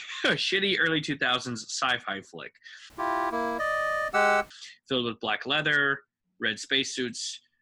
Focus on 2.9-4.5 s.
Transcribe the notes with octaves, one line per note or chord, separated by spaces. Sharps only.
E4 F4 G4
A#3 E4
D5 D#5
G#3 G4 F#5 E6